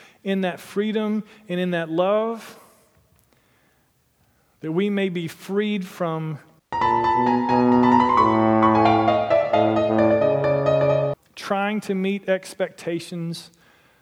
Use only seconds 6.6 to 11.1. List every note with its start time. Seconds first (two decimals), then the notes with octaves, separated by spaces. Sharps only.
6.72 A#5
6.81 A#2 A5 B5
7.04 A5 B5
7.15 B2
7.26 G#5 A#5
7.49 B2 G#5 A#5
7.72 A#5
7.83 A5 B5
7.92 A#5
8.00 B5
8.09 C6
8.17 A2 B5 C#6
8.62 B5 C#6
8.75 G#5
8.85 F5 G5
9.08 D#5 F5
9.30 D5 E5
9.53 A2 D#5 F5
9.76 D#5
9.87 A2
9.99 D5
10.10 D5
10.21 C#3 D#5
10.44 D5
10.66 D#5
10.81 D5
10.89 D#5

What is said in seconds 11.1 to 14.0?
trying to meet expectations